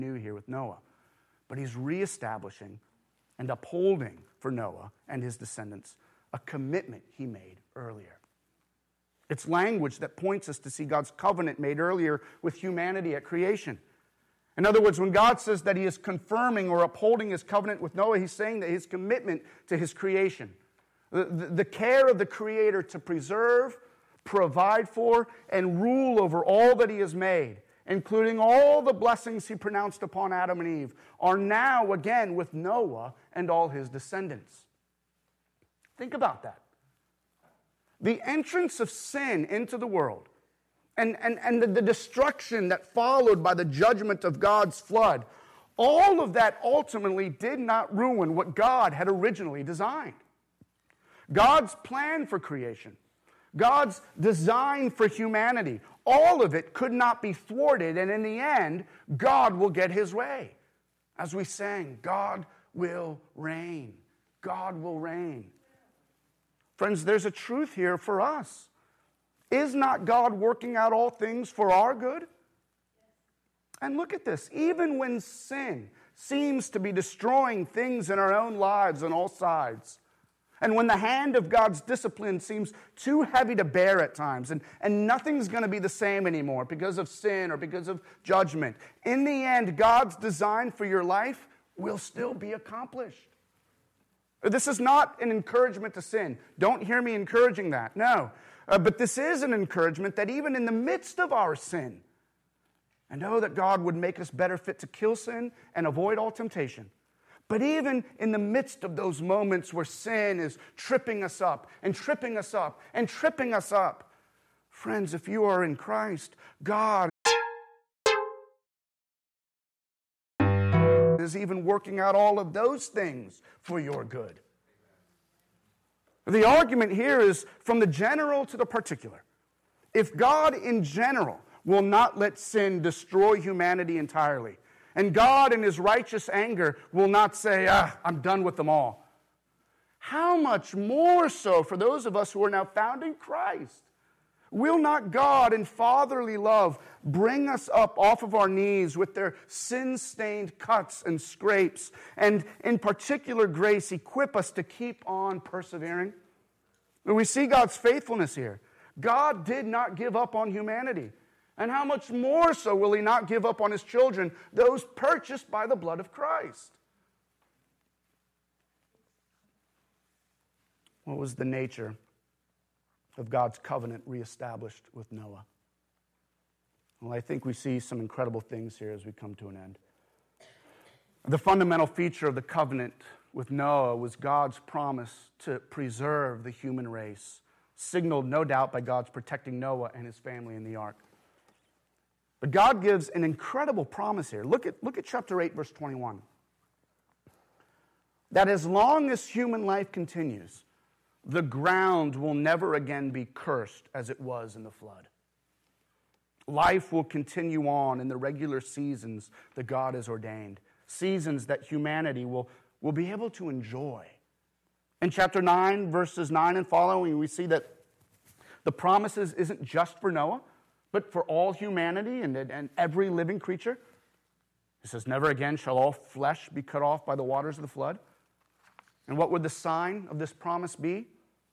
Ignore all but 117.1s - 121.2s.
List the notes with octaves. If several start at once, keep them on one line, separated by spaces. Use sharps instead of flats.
A#4 G#5 A5 C6
G#4 A4 C5
G2
E3 F#4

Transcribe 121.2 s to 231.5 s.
is even working out all of those things for your good. The argument here is from the general to the particular. If God in general will not let sin destroy humanity entirely. And God, in his righteous anger, will not say, ah, I'm done with them all. How much more so for those of us who are now found in Christ? Will not God, in fatherly love, bring us up off of our knees with their sin stained cuts and scrapes, and in particular grace, equip us to keep on persevering? We see God's faithfulness here. God did not give up on humanity. And how much more so will he not give up on his children, those purchased by the blood of Christ? What was the nature of God's covenant reestablished with Noah? Well, I think we see some incredible things here as we come to an end. The fundamental feature of the covenant with Noah was God's promise to preserve the human race, signaled no doubt by God's protecting Noah and his family in the ark. But God gives an incredible promise here. Look at, look at chapter 8, verse 21. That as long as human life continues, the ground will never again be cursed as it was in the flood. Life will continue on in the regular seasons that God has ordained, seasons that humanity will, will be able to enjoy. In chapter 9, verses 9 and following, we see that the promises isn't just for Noah, but for all humanity and, and every living creature. He says, Never again shall all flesh be cut off by the waters of the flood. And what would the sign of this promise be?